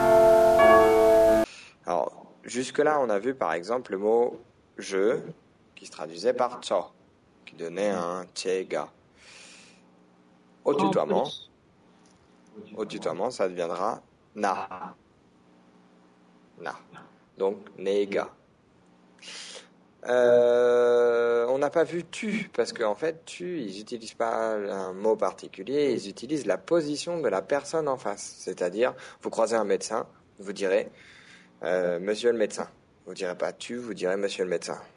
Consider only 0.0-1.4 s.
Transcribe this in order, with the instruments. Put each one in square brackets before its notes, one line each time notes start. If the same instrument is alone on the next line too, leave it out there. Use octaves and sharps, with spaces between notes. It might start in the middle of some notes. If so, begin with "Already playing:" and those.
Already playing: [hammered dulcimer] C3 F3 A3 F4
A2 F#3 A3 C#5
A2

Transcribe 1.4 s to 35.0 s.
Alors, jusque-là, on a vu par exemple le mot je qui se traduisait par cho, qui donnait un chega. Au En tutoiement, au tutoiement, ça deviendra na. Na. Donc, nega. Euh, on n'a pas vu tu, parce qu'en fait, tu, ils n'utilisent pas un mot particulier, ils utilisent la position de la personne en face. C'est-à-dire, vous croisez un médecin, vous direz euh, Monsieur le médecin. Vous direz pas tu, vous direz Monsieur le médecin.